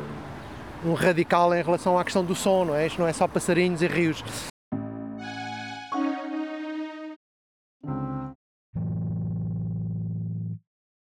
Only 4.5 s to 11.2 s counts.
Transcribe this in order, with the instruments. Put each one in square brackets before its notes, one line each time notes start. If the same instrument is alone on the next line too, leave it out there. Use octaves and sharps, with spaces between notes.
[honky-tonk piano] A1
[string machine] F#5 G#5
[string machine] C#4 D#4 [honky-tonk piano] F#5 C#6
[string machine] D#4
[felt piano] C#2 D3 [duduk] C4
[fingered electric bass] A2 E3 F#3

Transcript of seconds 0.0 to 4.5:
um radical em relação à questão do som, não é? Isto não é só passarinhos e rios.